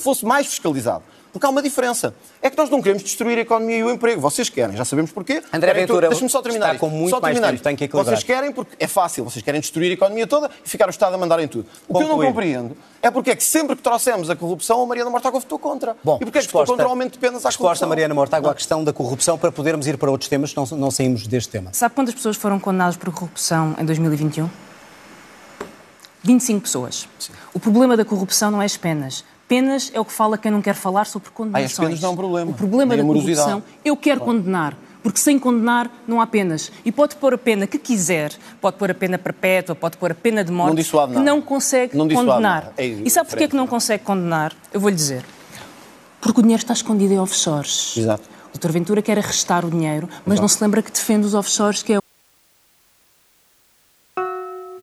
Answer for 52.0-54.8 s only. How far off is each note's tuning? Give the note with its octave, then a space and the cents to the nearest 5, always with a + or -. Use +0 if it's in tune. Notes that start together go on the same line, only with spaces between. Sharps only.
F#4 +0 F5 +0 E6 -25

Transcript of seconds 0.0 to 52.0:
fosse mais fiscalizado. Porque há uma diferença. É que nós não queremos destruir a economia e o emprego. Vocês querem, já sabemos porquê. André Ventura Deixa-me só terminar está com muito só mais terminar tempo, isto. tem que equilibrar. Vocês querem porque é fácil, vocês querem destruir a economia toda e ficar o Estado a mandar em tudo. O que eu não compreendo é porque é que sempre que trouxemos a corrupção, a Mariana Mortágua votou contra. Bom, e porque é que votou contra o aumento de penas à resposta corrupção? Mariana Mortágua à questão da corrupção para podermos ir para outros temas, não, não saímos deste tema. Sabe quantas pessoas foram condenadas por corrupção em 2021? 25 pessoas. O problema da corrupção não é as penas. Penas é o que fala quem não quer falar sobre condenações. Ah, as penas não é um problema. O problema da corrupção, eu quero condenar. Porque sem condenar não há penas. E pode pôr a pena que quiser, pode pôr a pena perpétua, pode pôr a pena de morte, Não dissuade nada. não consegue Não condenar. nada. É e sabe porquê que não consegue condenar? Eu vou-lhe dizer. Porque o dinheiro está escondido em offshores. Exato. O Dr. Ventura quer arrestar o dinheiro, mas não se lembra que defende os offshores, que é